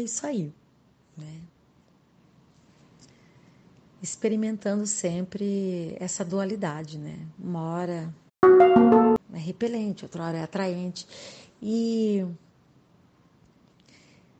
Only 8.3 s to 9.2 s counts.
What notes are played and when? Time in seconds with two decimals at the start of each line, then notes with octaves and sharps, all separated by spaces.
8.43 F#4
8.60 F5
8.76 A#3
8.92 A4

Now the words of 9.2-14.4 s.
é repelente, outra hora é atraente. E